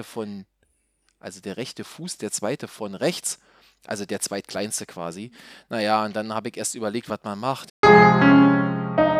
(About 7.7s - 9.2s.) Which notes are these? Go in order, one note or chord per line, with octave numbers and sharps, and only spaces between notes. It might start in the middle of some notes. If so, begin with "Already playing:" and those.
C3 F3 G#3 G#4
C#4
D#4